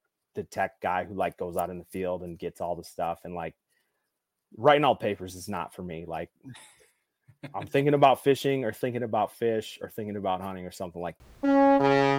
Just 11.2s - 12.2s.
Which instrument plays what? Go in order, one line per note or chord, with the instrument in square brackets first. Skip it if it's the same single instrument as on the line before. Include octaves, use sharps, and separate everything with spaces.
[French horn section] C#4
C#3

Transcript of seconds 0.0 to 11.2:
the tech guy who like goes out in the field and gets all the stuff and like writing all papers is not for me. Like I'm thinking about fishing or thinking about fish or thinking about hunting or something like